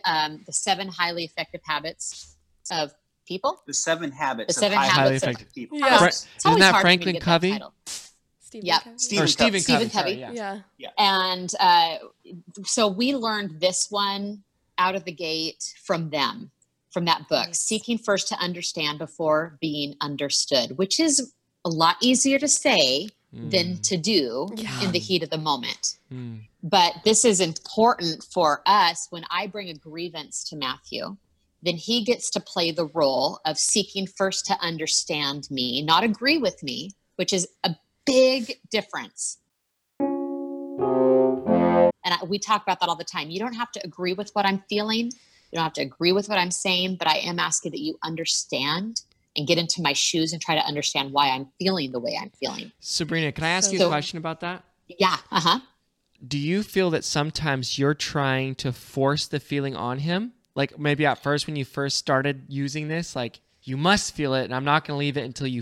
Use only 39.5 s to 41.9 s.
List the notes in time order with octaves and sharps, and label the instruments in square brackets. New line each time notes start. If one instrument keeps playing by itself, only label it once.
[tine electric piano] C#4 F4
[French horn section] C3 [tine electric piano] F#4 G#4
[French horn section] F2 [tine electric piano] A3 F4